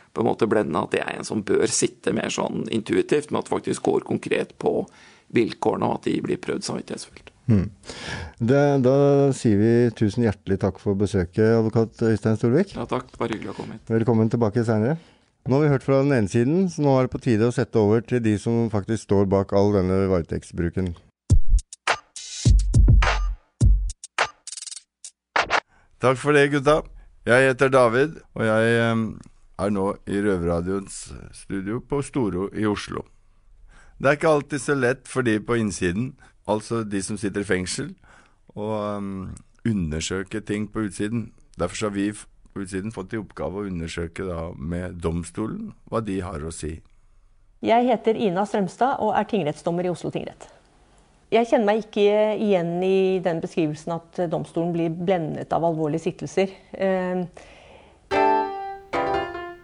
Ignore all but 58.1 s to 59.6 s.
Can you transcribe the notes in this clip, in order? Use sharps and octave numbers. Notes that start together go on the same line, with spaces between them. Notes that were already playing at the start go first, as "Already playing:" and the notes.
A3 D4 G4 A4
C#3 E3 G3 F4
G4
F4
F4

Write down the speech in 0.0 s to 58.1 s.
på en måte blenda at det er en som bør sitte mer sånn intuitivt, men at det faktisk går konkret på vilkårene, og at de blir prøvd samvittighetsfullt. Hmm. Det, da sier vi tusen hjertelig takk for besøket, advokat Øystein Storvik. Ja, takk. Bare hyggelig å komme hit. Velkommen tilbake seinere. Nå har vi hørt fra den ene siden, så nå er det på tide å sette over til de som faktisk står bak all denne varetektsbruken. Takk for det, gutta. Jeg heter David, og jeg er nå i Røverradioens studio på Storo i Oslo. Det er ikke alltid så lett for de på innsiden, altså de som sitter i fengsel, og um, undersøke ting på utsiden. Derfor har vi på utsiden fått i oppgave å undersøke da med domstolen hva de har å si. Jeg heter Ina Strømstad og er tingrettsdommer i Oslo tingrett. Jeg kjenner meg ikke igjen i den beskrivelsen at domstolen blir blendet av alvorlige siktelser. Ehm,